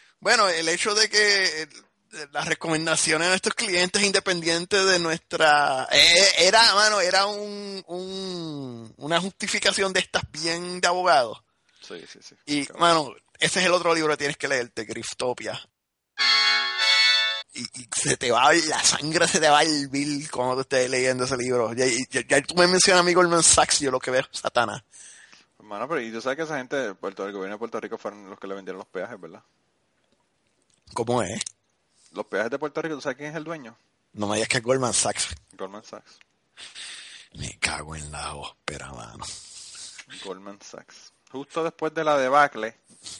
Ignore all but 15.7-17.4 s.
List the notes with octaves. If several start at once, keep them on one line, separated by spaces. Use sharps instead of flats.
B3 F#4 A4 F5 G#5 C#6
B4 C#5 E5 F#5 A5